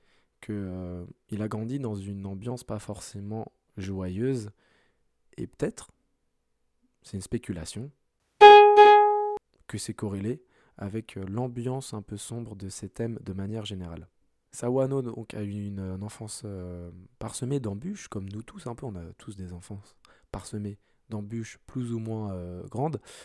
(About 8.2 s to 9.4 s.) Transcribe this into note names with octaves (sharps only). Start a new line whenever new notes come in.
G#4
G#4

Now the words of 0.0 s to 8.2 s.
qu'il euh, a grandi dans une ambiance pas forcément joyeuse. Et peut-être, c'est une spéculation,